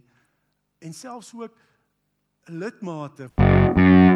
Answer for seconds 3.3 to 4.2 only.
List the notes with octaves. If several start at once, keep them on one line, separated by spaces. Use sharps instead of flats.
F#1
F#2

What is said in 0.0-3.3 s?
Nee, en selfs ook lidmate